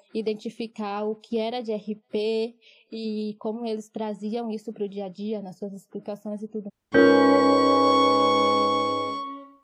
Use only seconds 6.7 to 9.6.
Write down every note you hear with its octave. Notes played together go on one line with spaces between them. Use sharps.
G#2 G#3 C#4 F4 A#4 B4 C#6 G6